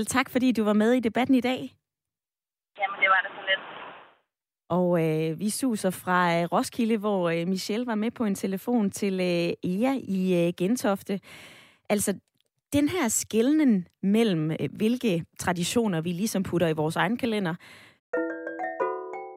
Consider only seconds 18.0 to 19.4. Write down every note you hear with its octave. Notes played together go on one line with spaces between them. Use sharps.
E4 B4 E5
D5
D5
F#5
E5
F#4 A4 C5 B5
G5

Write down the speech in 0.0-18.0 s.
Tak fordi du var med i debatten i dag. Jamen, det var det så lidt. Og øh, vi suser fra øh, Roskilde, hvor øh, Michelle var med på en telefon til øh, Ea i øh, Gentofte. Altså, den her skældning mellem, øh, hvilke traditioner vi ligesom putter i vores egen kalender.